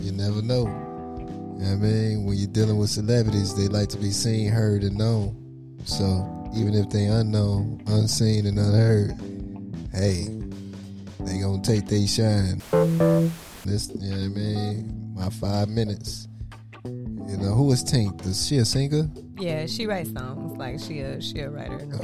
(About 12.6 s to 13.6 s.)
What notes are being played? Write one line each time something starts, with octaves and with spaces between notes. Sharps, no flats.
E3 A4 C5
E3 B4 D5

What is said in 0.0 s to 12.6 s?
You never know. You know what I mean, when you're dealing with celebrities, they like to be seen, heard, and known. So even if they unknown, unseen, and unheard, hey, they gonna take they shine.